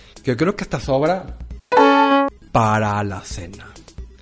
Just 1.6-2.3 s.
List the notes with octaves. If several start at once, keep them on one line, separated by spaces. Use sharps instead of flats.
B4
C#4 A4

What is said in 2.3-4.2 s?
para la cena.